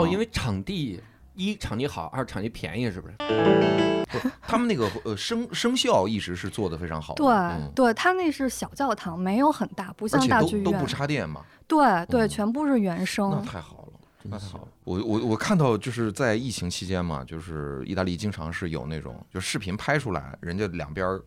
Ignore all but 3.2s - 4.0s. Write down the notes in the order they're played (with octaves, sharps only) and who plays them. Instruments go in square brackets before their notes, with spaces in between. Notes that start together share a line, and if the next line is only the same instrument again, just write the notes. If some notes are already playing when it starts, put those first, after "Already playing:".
Already playing: [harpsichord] D4
A2
[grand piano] E3
[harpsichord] A2 [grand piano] G3
[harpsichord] A3
E4